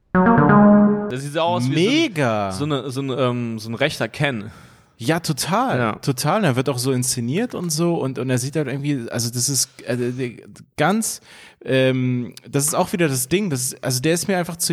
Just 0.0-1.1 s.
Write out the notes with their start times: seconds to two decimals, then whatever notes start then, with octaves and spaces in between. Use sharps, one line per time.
0.15 F#3
0.26 A#3
0.38 D3
0.49 G#3